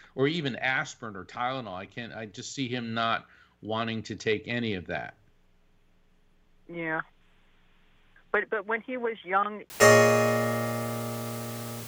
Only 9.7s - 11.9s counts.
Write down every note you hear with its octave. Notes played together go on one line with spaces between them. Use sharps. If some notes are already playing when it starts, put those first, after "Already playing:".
A#2 G#4 C#5 D#5 A5 C6